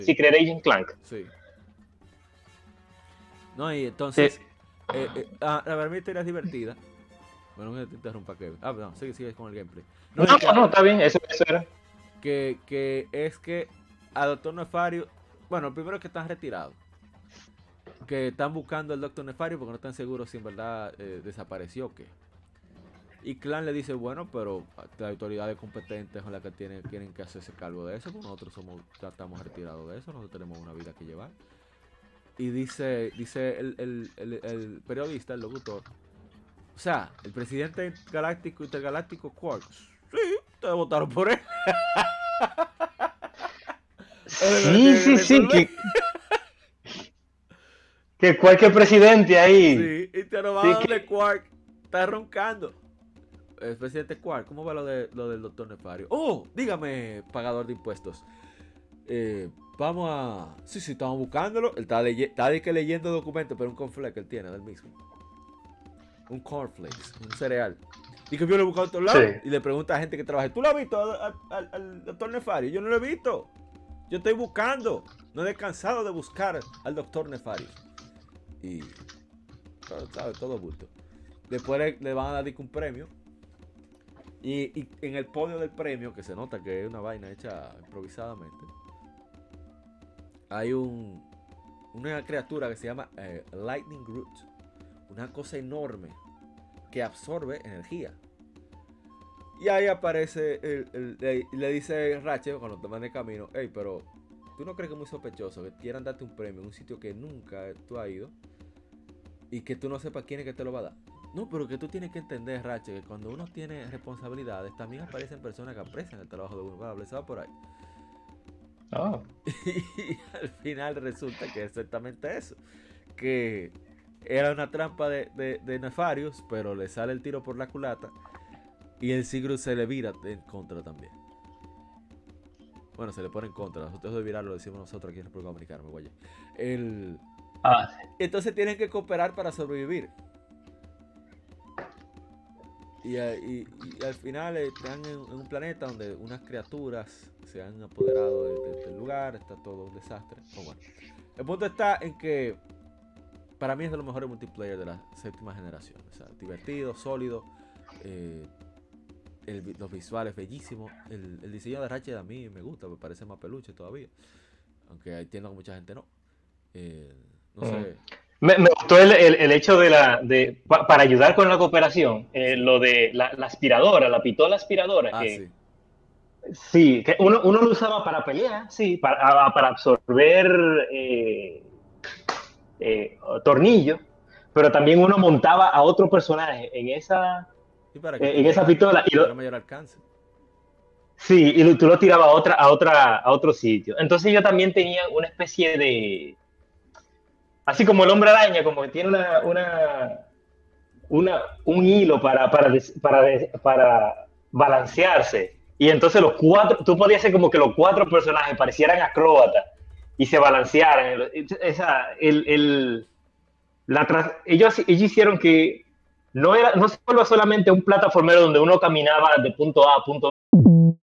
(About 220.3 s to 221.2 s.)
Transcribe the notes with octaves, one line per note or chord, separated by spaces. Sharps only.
E3
G#2
E3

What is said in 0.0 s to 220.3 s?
Secret Agent Clank. Sí. No, y entonces, eh, eh, ah, la verdad mi historia es divertida. Bueno, no te interrumpa, Kevin. Ah, no, sigue, sigue con el gameplay. No, que- no, no, está bien, eso, eso era. que, que es que a Doctor Nefario, bueno, primero es que están retirados. Que están buscando al Doctor Nefario porque no están seguros si en verdad eh, desapareció o qué. Y Clan le dice, bueno, pero las autoridades competentes son las que tienen, tienen que hacerse cargo de eso, porque nosotros somos, ya estamos retirados de eso, nosotros tenemos una vida que llevar. Y dice, dice el, el- el- el periodista, el locutor, o sea, el presidente galáctico, intergaláctico Quark, sí, ustedes votaron por él. Sí, sí, sí. Que, que cualquier presidente ahí. Sí, y te lo va Sí, a que- Quark. Está roncando. El presidente Quark, ¿cómo va lo, de, lo del doctor Nefario? Oh, dígame, pagador de impuestos. Eh, vamos a. Sí, sí, estamos buscándolo. Él está, leye- está de que leyendo documentos, pero un cornflake que él tiene del mismo. Un cornflakes, un cereal. Y que yo lo he buscado todos lados. Sí. Y le pregunta a gente que trabaja: ¿Tú lo has visto al, al- al- al doctor Nefario? Yo no lo he visto. Yo estoy buscando. No he descansado de buscar al doctor Nefario. Y. todo, ¿sabes? Todo bulto. Después le, le van a dar un premio. Y, y en el podio del premio, que se nota que es una vaina hecha improvisadamente, hay un, una criatura que se llama eh, Lightning Groot. Una cosa enorme que absorbe energía. Y ahí aparece, le, dice Ratchet cuando toman el camino, hey, pero ¿tú no crees que es muy sospechoso que quieran darte un premio en un sitio que nunca tú has ido y que tú no sepas quién es que te lo va a dar? No, pero que tú tienes que entender, Ratchet, que cuando uno tiene responsabilidades, también aparecen personas que aprecian el trabajo de uno. Bla, ¿sabes por ahí? Ah, Y al final resulta que es exactamente eso. Que era una trampa de, de, de Nefarius, pero le sale el tiro por la culata. Y el Sigurd se le vira en contra también. Bueno, se le pone en contra. Nosotros de virar lo decimos nosotros aquí en República Dominicana, me guaye. El... ah, sí. Entonces tienen que cooperar para sobrevivir. Y, y- y al final están en, en un planeta donde unas criaturas se han apoderado de- de- del lugar, está todo un desastre. Pero bueno, el punto está en que para mí es de los mejores multiplayer de la séptima generación. O sea, divertido, sólido, eh, el los visuales bellísimos. El, el diseño de Ratchet a mí me gusta, me parece más peluche todavía. Aunque entiendo que mucha gente no. Eh, no Mm. sé. Me, me gustó el, el- el hecho de la de pa- para ayudar con la cooperación, eh, lo de la, la aspiradora, la pistola aspiradora, Ah, que sí. sí, que uno, uno lo usaba para pelear, sí, para, para absorber eh, eh, tornillos, pero también uno montaba a otro personaje en esa, Sí, para eh, en esa pistola y lo, mayor alcance. Sí, y tú lo tirabas a otra, a otra, a otro sitio. Entonces yo también tenía una especie de, así como el hombre araña, como que tiene una, un hilo para, balancearse. Y entonces los cuatro, tú podías hacer como que los cuatro personajes parecieran acróbatas y se balancearan. Esa, ellos, hicieron que no, era, no se solamente un plataformero donde uno caminaba de punto A a punto